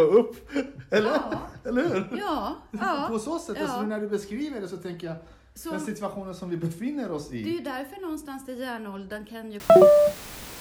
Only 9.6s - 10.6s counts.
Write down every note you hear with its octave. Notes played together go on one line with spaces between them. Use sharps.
E5
F#4
D5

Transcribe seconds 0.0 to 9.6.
och upp. Eller, ja. Eller hur? Ja. ja. På så sätt, alltså, ja. alltså, när du beskriver det så tänker jag så, den situationen som vi befinner oss i. Det är ju därför någonstans där järnåldern kan ju